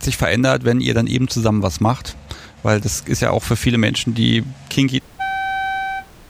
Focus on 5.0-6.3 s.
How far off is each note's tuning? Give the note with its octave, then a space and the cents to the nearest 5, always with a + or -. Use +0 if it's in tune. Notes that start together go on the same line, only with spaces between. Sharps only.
G5 -25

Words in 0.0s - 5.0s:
sich verändert, wenn ihr dann eben zusammen was macht. Weil das ist ja auch für viele Menschen, die kinky